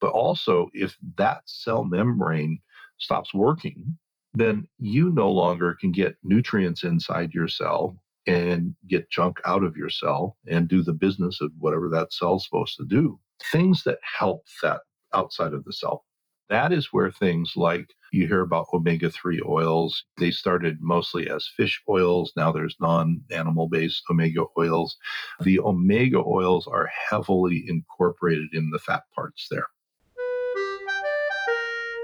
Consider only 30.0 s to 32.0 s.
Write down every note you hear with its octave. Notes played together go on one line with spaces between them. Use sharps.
B4
G4
G5
D5
G5
A#4